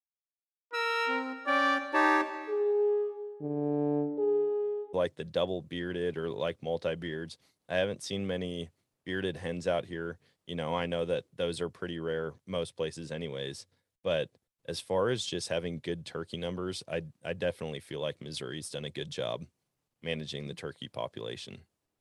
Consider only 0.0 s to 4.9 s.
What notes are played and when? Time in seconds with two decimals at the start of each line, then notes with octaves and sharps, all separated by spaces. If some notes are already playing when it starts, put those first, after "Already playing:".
0.74 A#4 E6
1.08 C4
1.47 C#4 D5 G5
1.94 D#4 G4 C#5 A5
2.49 G#4
3.41 D3
4.19 G#4